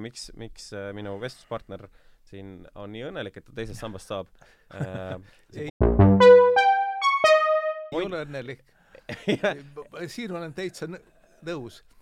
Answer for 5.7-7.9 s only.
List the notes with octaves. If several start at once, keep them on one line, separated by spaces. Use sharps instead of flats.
A#1
G2
B4
G5
C#6
D#5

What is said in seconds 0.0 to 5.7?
miks, miks äh, minu vestluspartner siin on nii õnnelik, et ta teisest sambast saab äh, ei